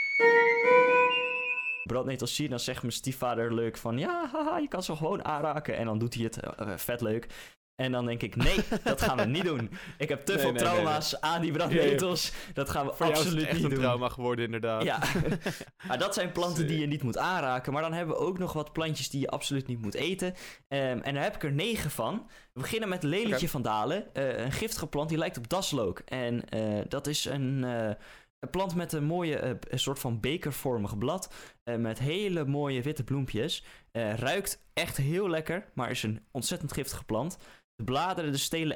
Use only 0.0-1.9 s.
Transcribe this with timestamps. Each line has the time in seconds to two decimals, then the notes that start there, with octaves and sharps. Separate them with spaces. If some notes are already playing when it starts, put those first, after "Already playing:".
Already playing: C#7
0.20 A#4
0.25 A#6
0.35 B6
0.45 C7
0.56 C#7
0.65 B4 D7
0.88 D#7
1.10 F7
1.22 E7
1.33 E7
1.45 D#7
1.56 E7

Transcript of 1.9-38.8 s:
brandnetel zie, dan zegt mijn stiefvader leuk van... Ja, haha, je kan ze gewoon aanraken. En dan doet hij het eh, vet leuk. En dan denk ik, nee, dat gaan we niet doen. Ik heb te Nee, veel nee, nee, trauma's aan die brandnetels. Dat gaan we Voor jou is absoluut het echt niet een doen. trauma geworden, inderdaad. Ja, maar dat zijn planten die je niet moet aanraken. Maar dan hebben we ook nog wat plantjes die je absoluut niet moet eten. Ehm, en daar heb ik er negen van. We beginnen met lelietje van Dalen. Eh, een giftige plant die lijkt op daslook. En eh, dat is een, eh, een plant met een mooie, eh, een soort van bekervormig blad. eh, met hele mooie witte bloempjes. Eh, ruikt echt heel lekker, maar is een ontzettend giftige plant. De bladeren, de stelen